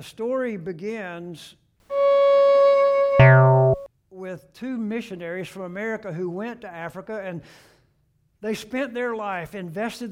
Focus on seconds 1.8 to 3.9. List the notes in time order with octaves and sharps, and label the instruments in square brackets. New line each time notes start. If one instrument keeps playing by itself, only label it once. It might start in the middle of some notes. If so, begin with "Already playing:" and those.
[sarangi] C#5
[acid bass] C3